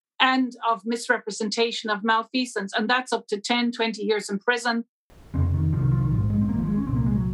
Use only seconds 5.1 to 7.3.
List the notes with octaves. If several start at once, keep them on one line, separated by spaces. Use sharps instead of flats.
F1 F2 C#3 C4
D#3
C2 C3 F3
D#3
F3
D#3
A#1 G#2 F3
G#3
C4
G#1 G#2 A#3
F3
G#3
C#4
C2 A#2 C4
A#3
G#3
F#3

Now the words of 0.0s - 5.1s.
and of misrepresentation of malfeasance. And that's up to 10, 20 years in prison.